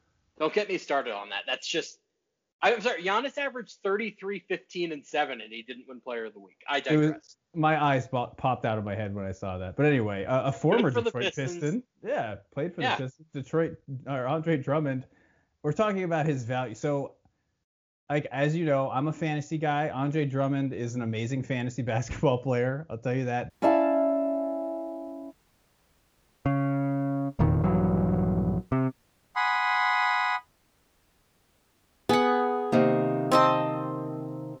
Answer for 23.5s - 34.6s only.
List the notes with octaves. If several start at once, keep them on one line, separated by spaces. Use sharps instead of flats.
C#4 E4 D5 E5 F5 A5
C#3
F1 E2 A#2 D#3
A#1 G2 E3 F#3
C3
F#5 G#5 B5 C6 D#6
B3 G#4 F#5
C3 D#3 A#3
C4 D#5 A5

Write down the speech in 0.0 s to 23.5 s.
Don't get me started on that. That's just I'm sorry, Giannis averaged 33, 15, and 7, and he didn't win Player of the Week. I digress. was, my eyes popped out of my head when I saw that. But anyway, uh, a former Detroit Piston, yeah, played for Yeah. the Pistons. Detroit or Andre Drummond. We're talking about his value. So, like as you know, I'm a fantasy guy. Andre Drummond is an amazing fantasy basketball player. I'll tell you that.